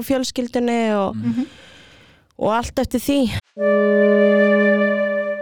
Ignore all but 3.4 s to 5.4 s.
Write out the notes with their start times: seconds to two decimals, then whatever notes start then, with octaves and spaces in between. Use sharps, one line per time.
3.58 G#3 D5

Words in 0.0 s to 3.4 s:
fjölskyldunni og, og allt eftir því.